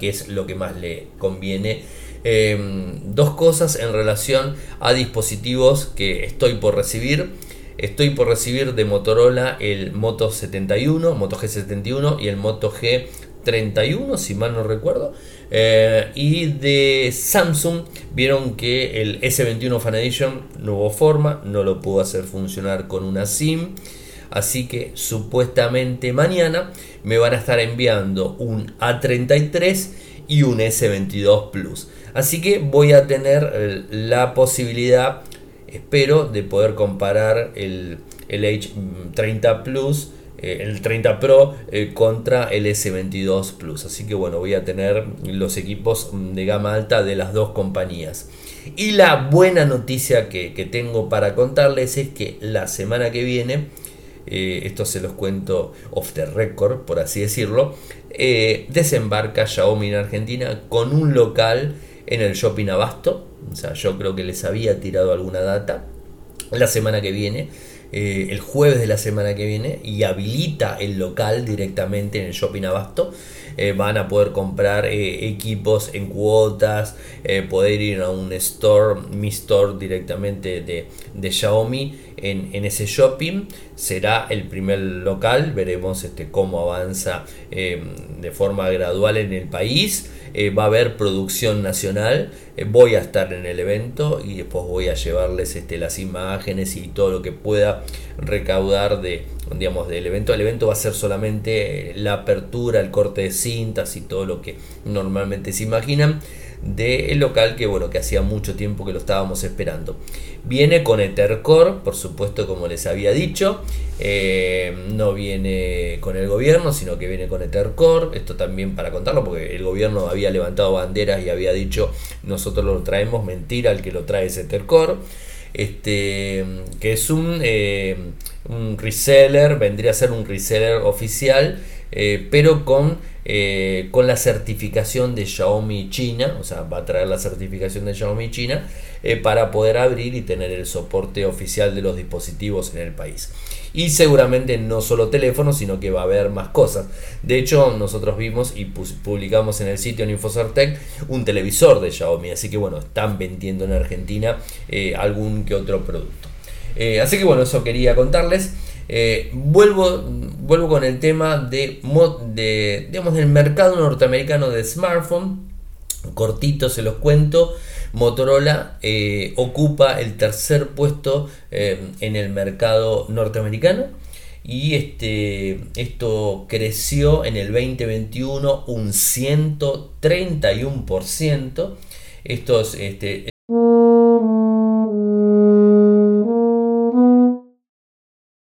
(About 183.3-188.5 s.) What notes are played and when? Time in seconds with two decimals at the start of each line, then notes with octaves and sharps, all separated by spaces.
183.51 A#3
184.19 A3
184.87 G#3
186.24 A#3
186.92 B3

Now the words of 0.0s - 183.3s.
qué es lo que más le conviene. Em, dos cosas en relación a dispositivos que estoy por recibir. Estoy por recibir de Motorola el Moto 71, Moto G71 y el Moto G31, si mal no recuerdo. Eh, y de Samsung vieron que el S21 Fan Edition no hubo forma, no lo pudo hacer funcionar con una SIM. Así que supuestamente mañana me van a estar enviando un A33 y un S22 Plus. Así que voy a tener eh, la posibilidad espero de poder comparar el, el H30 Plus, eh, el 30 Pro eh, contra el S22 Plus. Así que bueno, voy a tener los equipos de gama alta de las dos compañías. Y la buena noticia que, tengo para contarles es que la semana que viene, eh, esto se los cuento off the record, por así decirlo, desembarca Xiaomi en Argentina con un local en el Shopping Abasto. O sea, yo creo que les había tirado alguna data. La semana que viene eh, el jueves de la semana que viene y habilita el local directamente en el Shopping Abasto. Eh, van a poder comprar eh, equipos en cuotas, poder ir a un store, mi store directamente de, de Xiaomi en, en, ese shopping. Será el primer local, veremos este, cómo avanza de forma gradual en el país. Eh, va a haber producción nacional, eh, voy a estar en el evento y después voy a llevarles este, las imágenes y todo lo que pueda recaudar de, del evento. El evento va a ser solamente la apertura, el corte de cintas y todo lo que normalmente se imaginan del local que bueno que hacía mucho tiempo que lo estábamos esperando. Viene con Ethercore por supuesto como les había dicho. Eh, no viene con el gobierno sino que viene con Ethercore esto también para contarlo porque el gobierno había levantado banderas y había dicho nosotros lo traemos mentira el que lo trae es Ethercore este que es un, eh, un reseller vendría a ser un reseller oficial eh, pero con, eh, con la certificación de Xiaomi China, o sea, va a traer la certificación de Xiaomi China eh, para poder abrir y tener el soporte oficial de los dispositivos en el país. Y seguramente no solo teléfonos, sino que va a haber más cosas. De hecho, nosotros vimos y publicamos en el sitio en un televisor de Xiaomi, así que bueno, están vendiendo en Argentina algún que otro producto. así que bueno, eso quería contarles. Eh, vuelvo, vuelvo con el tema de, de, digamos, del mercado norteamericano de smartphone. Cortito se los cuento. Motorola eh, ocupa el tercer puesto eh, en el mercado norteamericano y este, esto creció en el 2021 un 131%. Esto es, este,